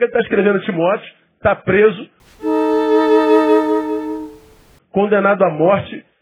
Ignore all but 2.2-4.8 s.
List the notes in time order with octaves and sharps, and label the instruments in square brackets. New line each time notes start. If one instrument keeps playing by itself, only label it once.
[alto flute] D#4 [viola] A4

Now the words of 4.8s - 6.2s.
condenado à morte,